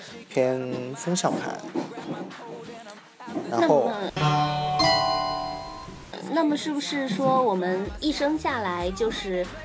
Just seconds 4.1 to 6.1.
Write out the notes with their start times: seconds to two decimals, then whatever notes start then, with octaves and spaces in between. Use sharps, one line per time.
4.16 D3 F#3
4.79 D#4 E5 G5 B5 C6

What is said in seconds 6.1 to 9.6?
那么是不是说我们一生下来就是